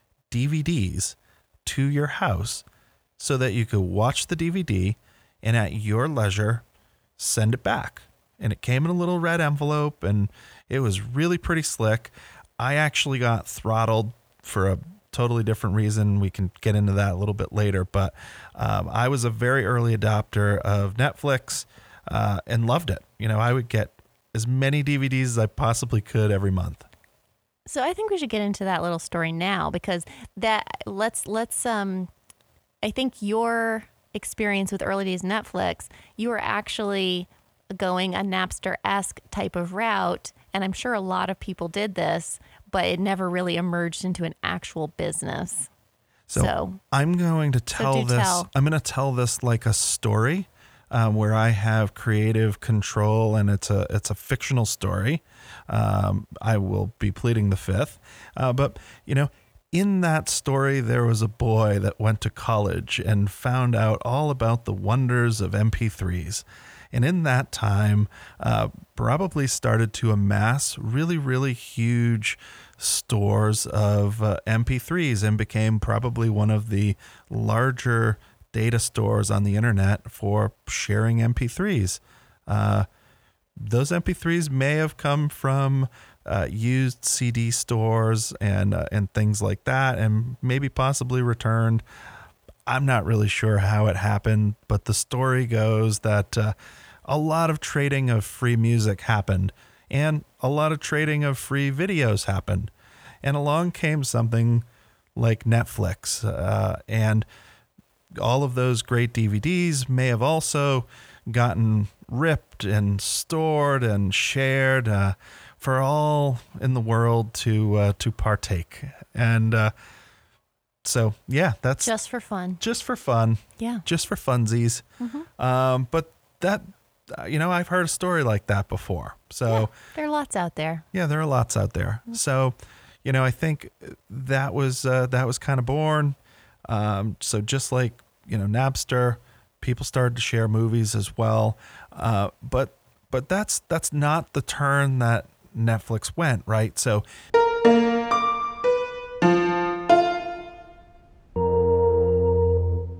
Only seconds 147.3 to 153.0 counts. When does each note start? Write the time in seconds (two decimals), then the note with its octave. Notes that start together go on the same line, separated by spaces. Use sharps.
147.34 A#4
147.65 A#3
148.11 D6
148.64 B4
149.22 F3
149.89 F4
151.36 F2 A#4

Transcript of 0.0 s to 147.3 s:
DVDs to your house so that you could watch the DVD and at your leisure send it back. And it came in a little red envelope and it was really pretty slick. I actually got throttled for a totally different reason. We can get into that a little bit later, but um, I was a very early adopter of Netflix uh, and loved it. You know, I would get as many DVDs as I possibly could every month. So I think we should get into that little story now because that let's let's um I think your experience with early days Netflix, you were actually going a Napster esque type of route, and I'm sure a lot of people did this, but it never really emerged into an actual business. So, So- I'm going to tell do this. tell. I'm going to tell this like a story um, where I have creative control, and it's a it's a fictional story. Um, I will be pleading the fifth, uh, but you know. In that story, there was a boy that went to college and found out all about the wonders of MP3s. And in that time, uh, probably started to amass really, really huge stores of uh, MP3s and became probably one of the larger data stores on the internet for sharing MP3s. Uh, those MP3s may have come from uh, used CD stores and uh, and things like that, and maybe possibly returned. I'm not really sure how it happened, but the story goes that uh, a lot of trading of free music happened, and a lot of trading of free videos happened, and along came something like Netflix, uh, and all of those great DVDs may have also gotten ripped and stored and shared uh, for all in the world to uh, to partake. And uh, so, yeah, that's just, for fun. Just for fun, Yeah. just for funsies. Um, but that, uh, you know, I've heard a story like that before. So. There are lots out there. Yeah, there are lots out there. So, you know, I think that was uh, that was kind of born. Um, so just like you know Napster, people started to share movies as well. Uh, but but that's that's not the turn that Netflix went right. So